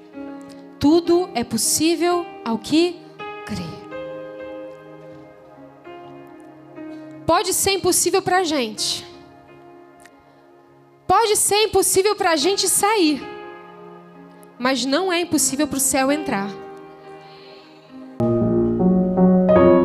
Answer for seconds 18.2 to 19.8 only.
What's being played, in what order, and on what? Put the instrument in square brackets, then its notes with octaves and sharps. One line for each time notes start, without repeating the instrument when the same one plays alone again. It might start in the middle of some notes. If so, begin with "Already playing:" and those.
Already playing: [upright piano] A#2 D#5
A#1
F#3
F#3
D#5
F2 C#5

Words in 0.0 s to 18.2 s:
Tudo é possível ao que crê. Pode ser impossível para a gente Pode ser impossível para a gente sair, mas não é impossível para o céu entrar.